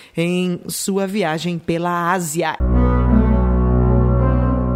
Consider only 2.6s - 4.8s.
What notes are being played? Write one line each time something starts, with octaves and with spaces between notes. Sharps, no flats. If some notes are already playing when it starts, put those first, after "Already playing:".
Already playing: B1 B2
B3
A3
A3
C4